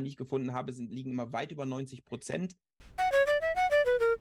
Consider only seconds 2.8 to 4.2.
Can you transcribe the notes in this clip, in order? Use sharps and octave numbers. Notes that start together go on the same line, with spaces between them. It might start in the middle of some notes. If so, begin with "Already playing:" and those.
F#5
C#5
D5
E5
F#5
D5
B4
A#4